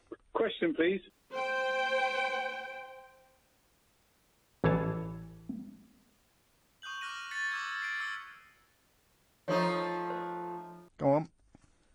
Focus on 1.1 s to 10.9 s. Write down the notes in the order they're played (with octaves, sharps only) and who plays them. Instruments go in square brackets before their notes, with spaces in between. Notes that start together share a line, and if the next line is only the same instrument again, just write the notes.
[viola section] C5 G5
[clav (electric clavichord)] A1 E3 G#4 C#5 A5
[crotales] C#6 D#6 F#6 G6 F#7
D6 F6 F#6 A#6 D#7
A6 B6 C#7
D6 E6 G#6
C7 D7 F#7
D6 E6 F6 C#7 G7
[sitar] F3 A3 D#4 [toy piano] C#5 C6
[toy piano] C5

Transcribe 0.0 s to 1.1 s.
Question, please.